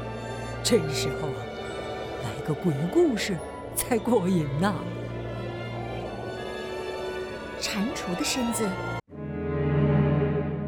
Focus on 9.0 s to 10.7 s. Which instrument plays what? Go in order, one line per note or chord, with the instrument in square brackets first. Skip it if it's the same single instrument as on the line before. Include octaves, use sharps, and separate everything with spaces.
[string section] E2 D3 G#3